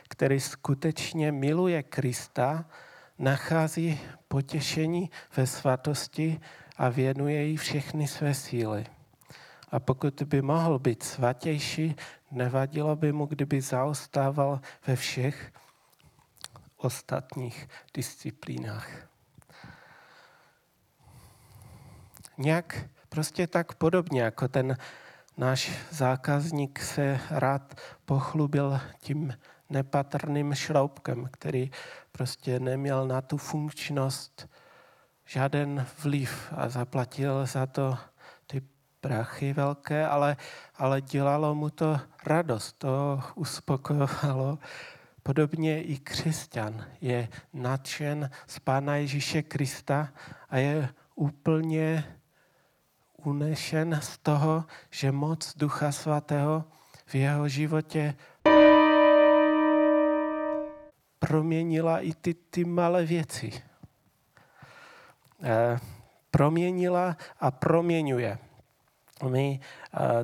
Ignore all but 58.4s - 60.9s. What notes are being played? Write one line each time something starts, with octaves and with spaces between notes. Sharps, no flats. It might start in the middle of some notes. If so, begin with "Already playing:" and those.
D#4 D5 B5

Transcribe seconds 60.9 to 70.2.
proměnila i ty, ty malé věci. E, proměnila a proměňuje. My e,